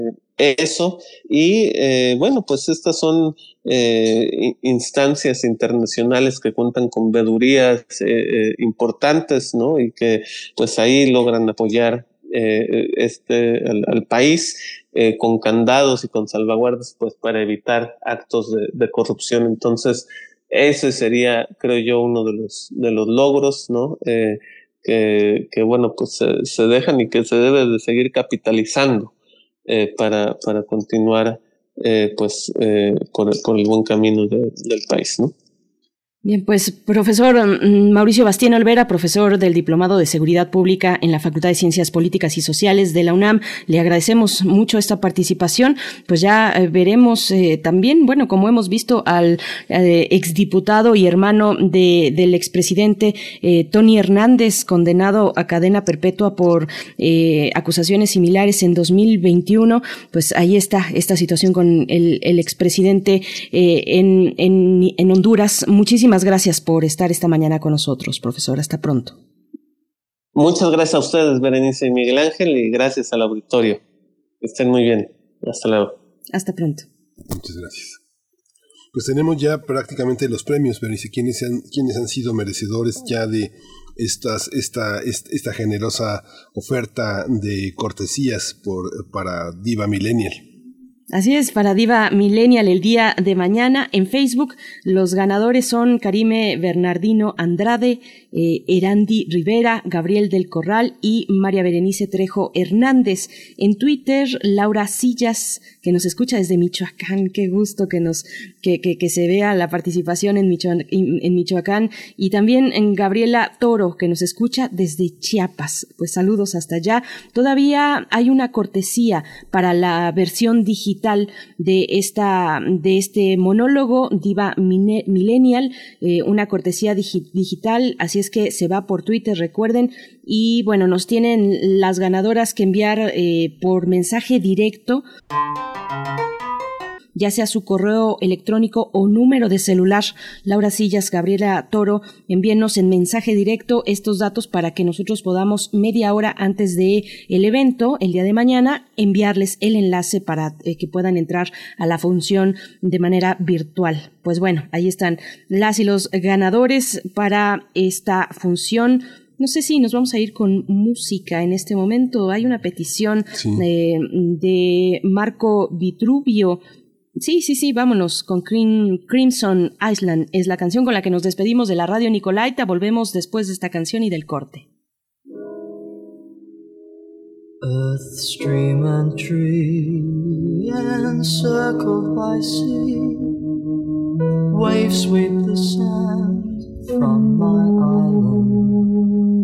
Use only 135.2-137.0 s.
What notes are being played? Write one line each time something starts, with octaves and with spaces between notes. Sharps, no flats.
D3
C4
G3
C#3
C#3
A#4
B3
C5
F#4